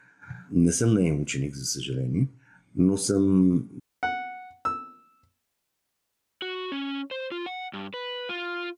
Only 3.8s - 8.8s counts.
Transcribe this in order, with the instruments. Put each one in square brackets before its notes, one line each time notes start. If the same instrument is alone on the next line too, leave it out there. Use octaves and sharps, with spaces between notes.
[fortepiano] F#5
E6
[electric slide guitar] F#4
C#4
C5
F4
F#5
G2
B4
F4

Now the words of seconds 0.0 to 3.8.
Не съм нейн ученик, за съжаление, но съм